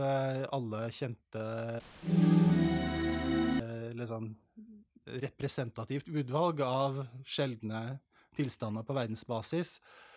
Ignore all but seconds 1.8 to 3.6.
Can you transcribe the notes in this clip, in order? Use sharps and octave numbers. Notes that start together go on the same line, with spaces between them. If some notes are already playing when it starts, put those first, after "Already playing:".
E3 F#3 D4 G4 G#4
D#2 C4 E4 F#5 A#6